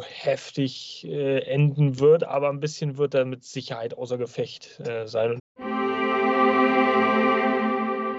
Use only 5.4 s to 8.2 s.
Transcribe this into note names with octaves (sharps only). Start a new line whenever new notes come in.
A3 C4 G4